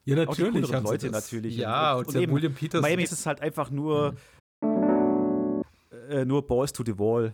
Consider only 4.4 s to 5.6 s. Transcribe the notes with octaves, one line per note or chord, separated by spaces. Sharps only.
A3 D4
F#3 B3
D4
F#3 B3